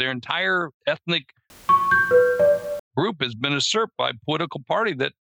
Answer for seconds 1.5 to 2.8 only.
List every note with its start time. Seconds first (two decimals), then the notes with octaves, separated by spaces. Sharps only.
1.69 C#6
1.91 G6
2.11 B4
2.39 D5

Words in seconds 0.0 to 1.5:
Their entire ethnic